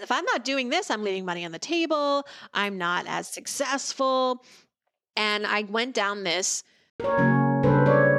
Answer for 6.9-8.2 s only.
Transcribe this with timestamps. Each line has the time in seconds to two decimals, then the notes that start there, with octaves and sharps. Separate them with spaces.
7.00 A#4 C#5
7.17 C#3 F#3 A#3 C#4
7.63 C#3 G3 D4 A4 B4 C5
7.86 C#5 D5